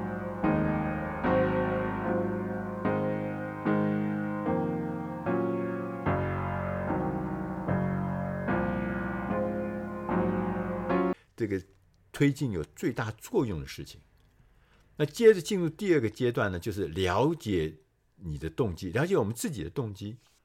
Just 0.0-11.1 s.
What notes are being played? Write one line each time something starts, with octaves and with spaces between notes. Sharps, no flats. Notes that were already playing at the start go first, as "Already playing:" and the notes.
Already playing: A#1 G#2 F#3
F1 D#2 D#3 G#3 D#4
G#1 G#2 F#3 C4 F#4
G#2 F#3 C4 F4
G#2 D#3 G#3 C4 D#4
G#2 D#3 G#3
F2 C3 D#3 A#3
A#2 F#3 C#4
F#1 F#2 C#3
C2 C3 D#3 F#3
F#1 F#2 C#3
C2 A#2 F3
G#2 F3 G#3 C4 F4
A#1 G#2 F#3
F#3 C#4 F4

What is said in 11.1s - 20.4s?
这个推进有最大作用的事情。那接着进入第二个阶段呢，就是了解你的动机，了解我们自己的动机。